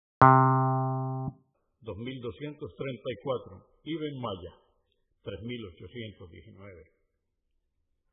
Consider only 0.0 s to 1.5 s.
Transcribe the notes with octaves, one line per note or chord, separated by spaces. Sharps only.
C3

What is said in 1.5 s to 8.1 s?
2234, Ibn Maya, 3819.